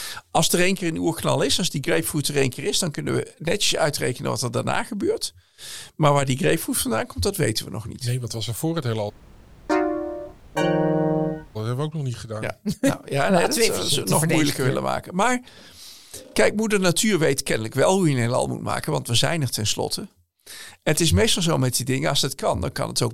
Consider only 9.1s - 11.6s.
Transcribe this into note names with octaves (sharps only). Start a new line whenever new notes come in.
D#4 F4 F#4 D5
D#3 F3 C#5 G5 A#5 F#6